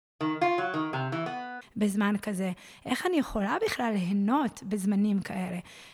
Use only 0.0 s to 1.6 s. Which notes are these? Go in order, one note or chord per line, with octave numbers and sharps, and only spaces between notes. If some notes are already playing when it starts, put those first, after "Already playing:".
D#3
F4
F#3
D#3
C3
E3
B3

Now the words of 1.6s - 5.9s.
בזמן כזה, איך אני יכולה בכלל ליהנות בזמנים כאלה.